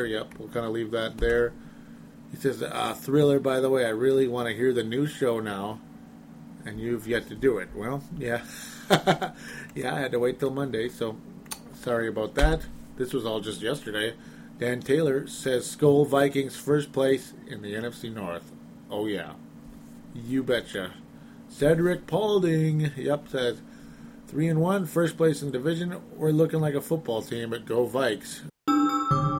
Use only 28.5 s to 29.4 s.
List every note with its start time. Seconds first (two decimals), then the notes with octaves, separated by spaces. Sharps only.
28.68 D4 E6
28.89 E6
29.11 D3 D6